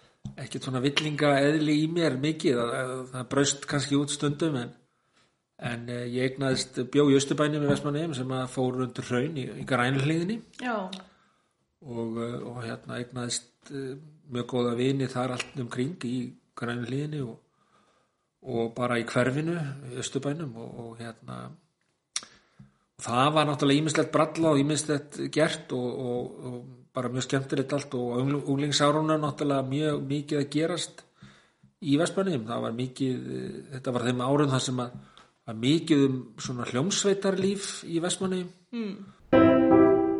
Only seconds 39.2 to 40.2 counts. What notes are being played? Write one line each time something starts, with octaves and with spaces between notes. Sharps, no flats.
C4 E4
E4 G4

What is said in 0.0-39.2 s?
ekkit svona villinga eðli í mér mikið, það, það braust kannski út stundum en, en eh, ég eignaðist bjó í Östubænum í Vestmanneum sem að fór undir hraun í, í grænhlíðinni Já, og, uh, og hérna eignaðist uh, mjög góða vini þar allt um kring í grænu hlýðinni og, og bara í hverfinu í Östubænum og, og hérna og það var náttúrulega ímislegt bralla og ímislegt gert og, og, og bara mjög skemmtilegt allt og unglingsárunum náttúrulega mjög mikið að gerast í Vestbænum, það var mikið eh, þetta var þeim árun þar sem að var mikið um svona hljómsveitarlíf í Vestbænum mm.